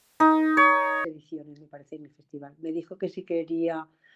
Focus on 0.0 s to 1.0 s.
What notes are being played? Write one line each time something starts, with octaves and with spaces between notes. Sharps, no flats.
D#4
C#5